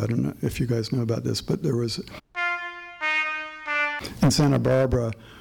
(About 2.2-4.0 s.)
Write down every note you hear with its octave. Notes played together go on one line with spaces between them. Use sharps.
F4
D#4
D4